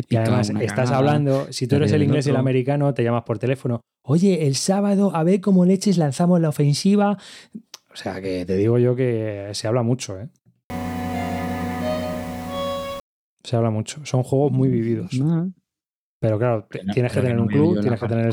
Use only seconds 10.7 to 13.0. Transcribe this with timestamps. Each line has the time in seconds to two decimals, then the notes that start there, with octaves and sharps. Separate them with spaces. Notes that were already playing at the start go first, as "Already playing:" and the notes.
Already playing: F#2 F3 B3
11.12 F5
11.81 D#5
12.48 C#5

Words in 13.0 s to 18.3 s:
Se habla mucho. Son juegos muy vividos. No, Pero claro, te- Pero no- tienes que tener que un club, tienes que tener el